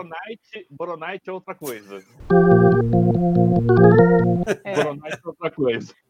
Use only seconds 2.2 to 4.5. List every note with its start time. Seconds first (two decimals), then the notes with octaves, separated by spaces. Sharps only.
2.30 F3 G4
2.51 A#2
2.72 A#2
2.93 F3
3.15 F3
3.35 A#2
3.56 A#2
3.69 F#4
3.77 F3 G4
3.84 G#4
3.91 A4
3.98 F3 A#4
4.19 A#2